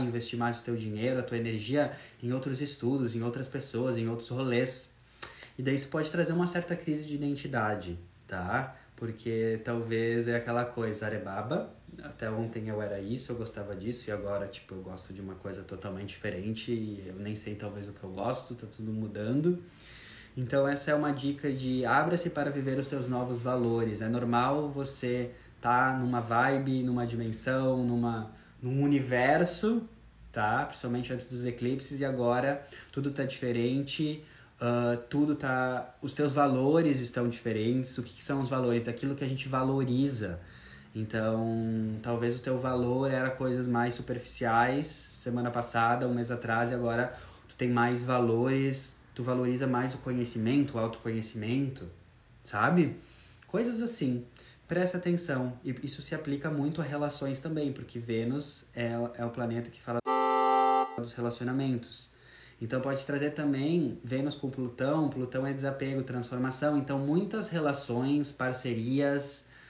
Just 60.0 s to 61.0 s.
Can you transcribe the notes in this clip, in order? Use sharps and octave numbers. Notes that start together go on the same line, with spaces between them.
C4 G4 A4